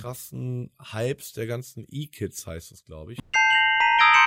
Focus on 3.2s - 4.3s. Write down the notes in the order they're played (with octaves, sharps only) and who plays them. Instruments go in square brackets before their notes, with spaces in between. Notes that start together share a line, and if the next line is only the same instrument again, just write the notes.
[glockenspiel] A5 G6 C7 F7
A#6 F7 F#7
A#5 B6 D#7
D#6 E6 G#6 A#6 D7 G7
A#5 C6 G6 C#7 E7 F#7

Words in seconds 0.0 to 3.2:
krassen Hypes der ganzen E-Kids heißt es, glaube ich.